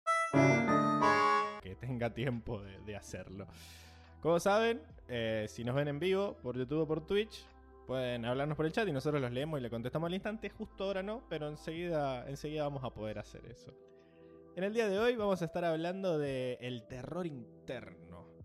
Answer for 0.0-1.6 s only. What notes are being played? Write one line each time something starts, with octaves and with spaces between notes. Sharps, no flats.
E5
C#3 D4 E4 F#4
A#3
D3 A3 D#5 A6
G#3 C#5 B5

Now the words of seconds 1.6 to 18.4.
que tenga tiempo de, de hacerlo. Como saben, eh, si nos ven en vivo por YouTube o por Twitch, pueden hablarnos por el chat y nosotros los leemos y le contestamos al instante. Justo ahora no, pero enseguida, enseguida vamos a poder hacer eso. En el día de hoy vamos a estar hablando de El terror interno,